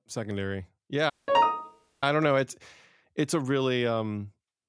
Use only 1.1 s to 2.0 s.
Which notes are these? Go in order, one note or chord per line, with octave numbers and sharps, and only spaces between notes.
C#5
A#5
D#6